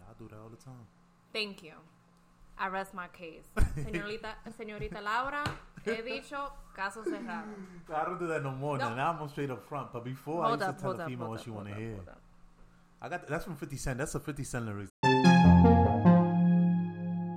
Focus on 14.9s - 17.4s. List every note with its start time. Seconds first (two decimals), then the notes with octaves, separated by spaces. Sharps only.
15.03 C3 A5
15.24 F3 G#5
15.44 F2
15.64 A#3
15.85 G#2
16.05 F3